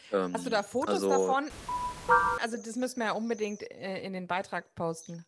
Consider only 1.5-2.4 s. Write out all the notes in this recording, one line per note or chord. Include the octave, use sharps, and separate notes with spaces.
B5
B4 A#5 B5 D6 F6 G6